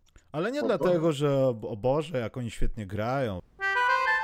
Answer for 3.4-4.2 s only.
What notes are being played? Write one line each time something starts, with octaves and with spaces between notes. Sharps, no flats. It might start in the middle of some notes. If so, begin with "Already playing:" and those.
G4
B4
C5
A5